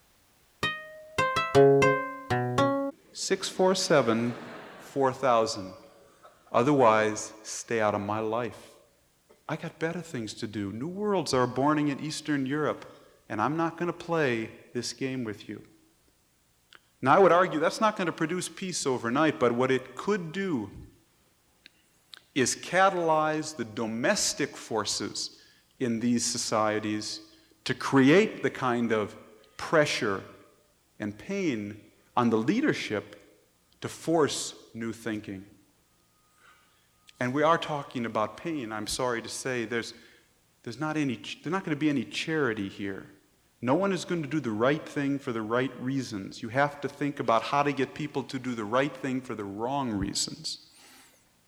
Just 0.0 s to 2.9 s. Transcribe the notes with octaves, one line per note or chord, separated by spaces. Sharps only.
D#5
C5
E5
C#3
C5
B2
C#4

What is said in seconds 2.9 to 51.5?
647 4,000. Otherwise, stay out of my life. I got better things to do. New worlds are born in Eastern Europe, and I'm not going to play this game with you. Now, I would argue that's not going to produce peace overnight, but what it could do is catalyze the domestic forces in these societies to create the kind of pressure and pain on the leadership to force new thinking. And we are talking about pain. I'm sorry to say there's, there's not, any, there's not going to be any charity here. No one is going to do the right thing for the right reasons. You have to think about how to get people to do the right thing for the wrong reasons.